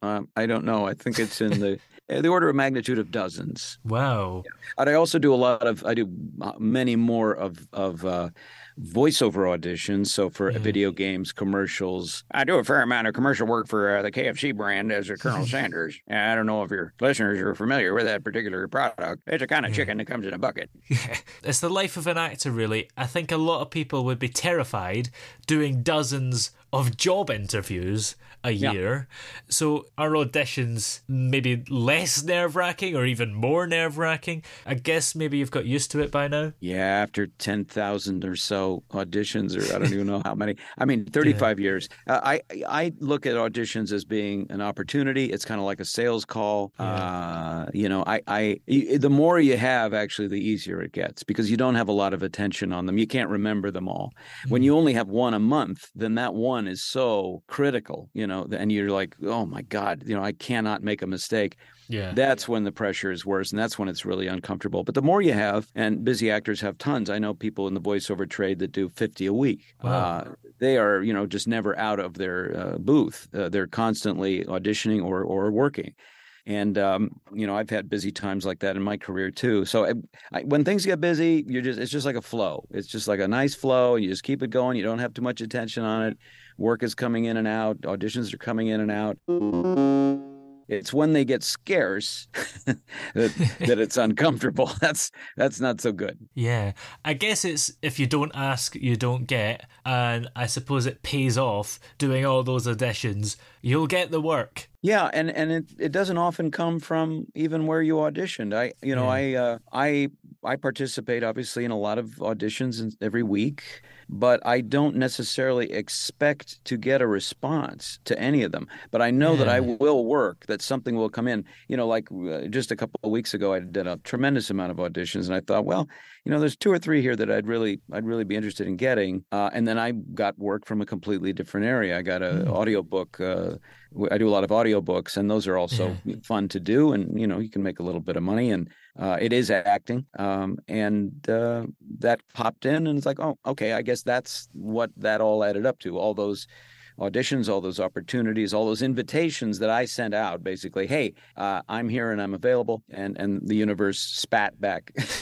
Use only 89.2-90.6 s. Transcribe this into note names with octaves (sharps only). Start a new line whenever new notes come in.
F3
G#2
F2
F#3
C#3